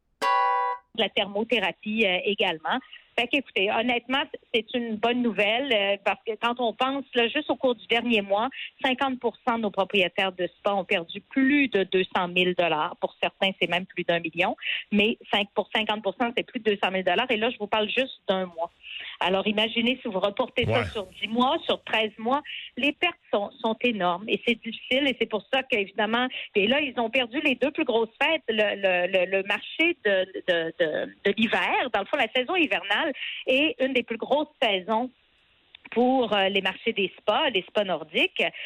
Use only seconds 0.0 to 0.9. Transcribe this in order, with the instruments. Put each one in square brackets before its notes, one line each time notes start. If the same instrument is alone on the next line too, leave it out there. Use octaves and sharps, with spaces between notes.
[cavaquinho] B4 C#5 G5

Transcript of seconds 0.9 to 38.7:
de la thermothérapie euh, également. Fait qu'écoutez, honnêtement, c'est une bonne nouvelle euh, parce que quand on pense, là, juste au cours du dernier mois, 50% de nos propriétaires de spa ont perdu plus de 200 000 dollars. Pour certains, c'est même plus d'un million, mais 5 pour 50% c'est plus de 200 000 dollars. Et là, je vous parle juste d'un mois. Alors, imaginez si vous reportez ça sur 10 mois, sur 13 mois, les pertes sont, sont énormes et c'est difficile et c'est pour ça qu'évidemment, et là, ils ont perdu les deux plus grosses fêtes, le, le, le marché de, de, de, de l'hiver, dans le fond, la saison hivernale et une des plus grosses saisons pour euh, les marchés des spas, les spas nordiques.